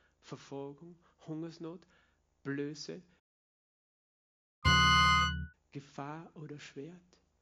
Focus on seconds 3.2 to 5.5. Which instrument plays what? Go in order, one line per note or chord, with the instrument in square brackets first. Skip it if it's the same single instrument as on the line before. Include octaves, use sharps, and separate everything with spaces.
[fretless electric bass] D#2 C#3 F3 [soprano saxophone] C6 [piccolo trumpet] D#6 [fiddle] F#6